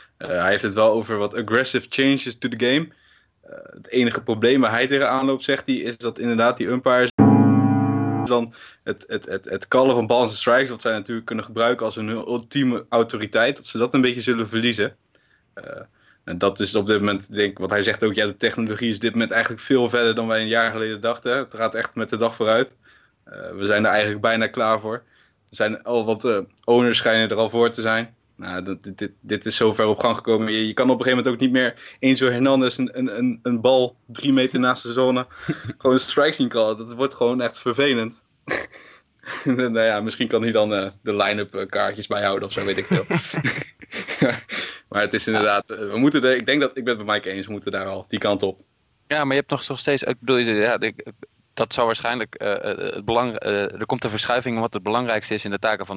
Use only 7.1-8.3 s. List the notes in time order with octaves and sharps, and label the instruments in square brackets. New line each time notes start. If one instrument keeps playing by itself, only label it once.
[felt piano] A2 C#3 G#3 A#3 C4